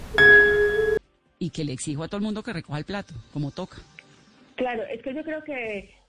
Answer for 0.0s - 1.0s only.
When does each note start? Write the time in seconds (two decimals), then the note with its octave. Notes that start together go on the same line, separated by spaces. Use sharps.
0.14 A4
0.18 G#4 G#6
0.75 A4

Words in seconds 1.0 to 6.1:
y que le exijo a todo el mundo que recoja el plato, como toca. Claro, es que yo creo que,